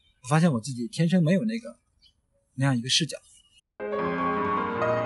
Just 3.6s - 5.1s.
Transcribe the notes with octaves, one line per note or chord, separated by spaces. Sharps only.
G#3 C5
C#5
F2
C6
G#3 C#6
G2
C#6
A#3 C6
A#2
D#5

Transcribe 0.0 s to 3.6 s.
我发现我自己天生没有那个那样一个视角，